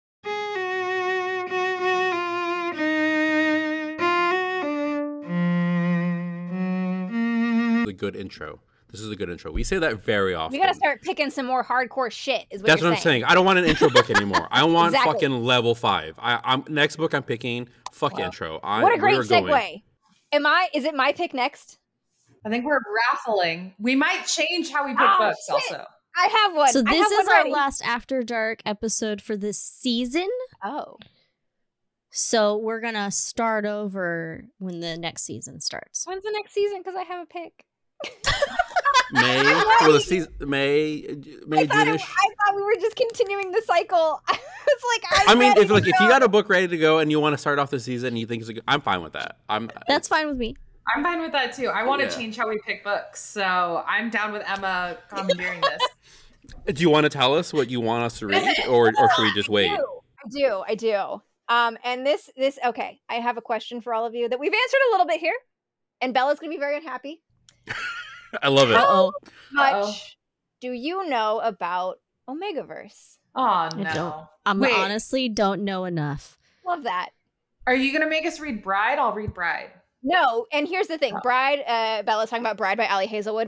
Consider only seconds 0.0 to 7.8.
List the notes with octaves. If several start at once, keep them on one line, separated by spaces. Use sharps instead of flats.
G#4
F#4
F#4
F#4
F4
D#4
F4
F#4
D4
F3
F#3
A#3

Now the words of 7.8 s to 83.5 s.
a good intro. This is a good intro. We say that very often. We got to start picking some more hardcore shit. Is what That's you're what I'm saying. I don't want an intro book anymore. I want Exactly. fucking level five. I, I'm next book I'm picking. Fuck intro. I, What a great we're segue. going- Am I? Is it my pick next? I think we're raffling. We might change how we pick Oh, books shit. also. I have one. So this is our last After Dark episode for this season. Oh, So we're gonna start over when the next season starts. when's the next season? Because I have a pick. May well the season May May I thought, it, I thought we were just continuing the cycle. I was like, I'm I mean, if to like if you got a book ready to go and you want to start off the season, and you think it's a good, I'm fine with that. I'm That's fine with me. I'm fine with that too. I want to Yeah. change how we pick books, so I'm down with Emma commandeering this. Do you want to tell us what you want us to read, or or should we just wait? I do. I do. I do. Um, and this, this, okay. I have a question for all of you that we've answered a little bit here, and Bella's gonna be very unhappy. I love it. Uh oh. Much Uh-oh. do you know about Omegaverse? Oh don't. no! I'm Wait. honestly don't know enough. Love that. Are you gonna make us read Bride? I'll read Bride. No, and here's the thing. Oh. Bride, uh, Bella's talking about Bride by Ali Hazelwood,